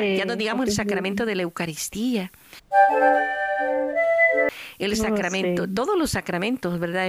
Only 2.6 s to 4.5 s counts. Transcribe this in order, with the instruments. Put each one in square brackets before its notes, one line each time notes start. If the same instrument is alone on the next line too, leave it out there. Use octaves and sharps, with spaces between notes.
[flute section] D5 G5
D4 A4 C5 E5 A5
D5 G5
D5 G5
D4 C5
D5
E5
D4 A4 C5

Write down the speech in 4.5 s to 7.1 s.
el sacramento, todos los sacramentos, ¿verdad?